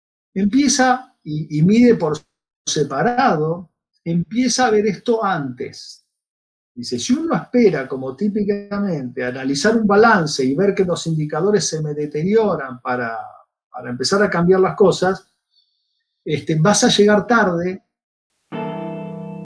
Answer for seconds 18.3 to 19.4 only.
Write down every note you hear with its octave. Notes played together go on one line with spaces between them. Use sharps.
G2 E3 A#3 E4 A4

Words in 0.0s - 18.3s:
empieza y, mide por separado, empieza a ver esto antes. Dice, si uno espera, como típicamente, analizar un balance y ver que los indicadores se me deterioran para, empezar a cambiar las cosas, este, vas a llegar tarde,